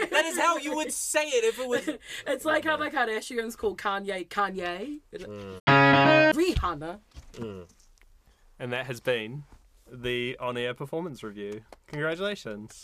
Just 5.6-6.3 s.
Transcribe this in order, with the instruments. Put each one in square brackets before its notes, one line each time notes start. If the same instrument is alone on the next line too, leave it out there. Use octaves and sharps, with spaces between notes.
[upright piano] C#3 [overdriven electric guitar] C#4
[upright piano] C#3 [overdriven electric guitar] C#4
[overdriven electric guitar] D#4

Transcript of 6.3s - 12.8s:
Rihanna. And that has been the on-air performance review. Congratulations.